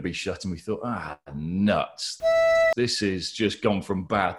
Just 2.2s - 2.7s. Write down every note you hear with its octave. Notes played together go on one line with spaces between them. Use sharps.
E5